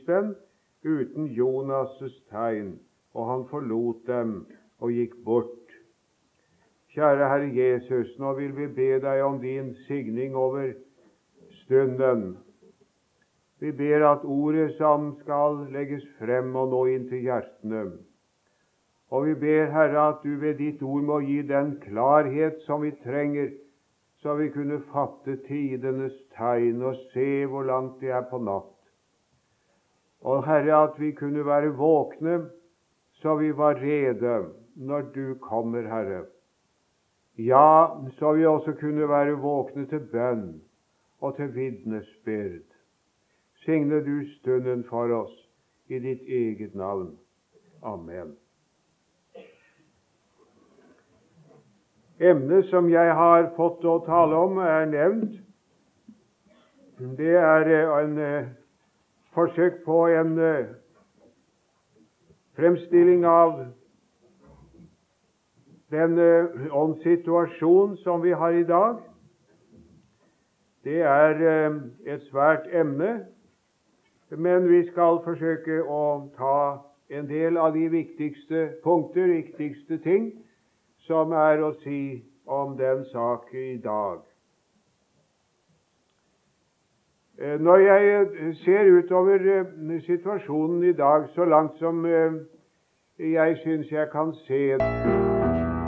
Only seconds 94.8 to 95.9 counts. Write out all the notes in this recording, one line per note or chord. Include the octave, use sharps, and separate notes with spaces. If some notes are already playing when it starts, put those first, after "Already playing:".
Already playing: A#1 E5
A#2 G3
E2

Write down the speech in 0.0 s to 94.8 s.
dem uten Jonas' tegn. Og han forlot dem og gikk bort. Kjære Herre Jesus, nå vil vi be deg om din signing over stunden. Vi ber at ordet som skal legges frem og nå inn til hjertene. Og vi ber, Herre, at du ved ditt ord må gi den klarhet som vi trenger, så vi kunne fatte tidenes tegn og se hvor langt det er på natt. Og Herre, at vi kunne være våkne, så vi var rede når du kommer, Herre. Ja, så vi også kunne være våkne til bønn og til vitnesbyrd. Signe du stunden for oss i ditt eget navn. Amen. Emnet som jeg har fått å tale om, er nevnt. Det er eh, en uh, forsøk på en uh, fremstilling av den åndssituasjonen åndssituasjon som vi har i dag. Det er eh, et svært emne, men vi skal forsøke å ta en del av de viktigste punkter, viktigste ting, som er å si om den sak i dag. Eh, når jeg eh, ser utover situasjonen i dag, så langt som jeg syns jeg kan se